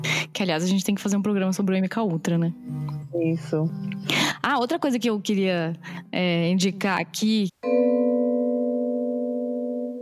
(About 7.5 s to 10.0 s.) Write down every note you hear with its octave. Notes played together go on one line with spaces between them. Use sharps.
B3 C4 A4 B4 D5 F5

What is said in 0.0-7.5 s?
Que, aliás, a gente tem que fazer um programa sobre o MK Ultra, né? Isso. Ah, outra coisa que eu queria é, indicar aqui,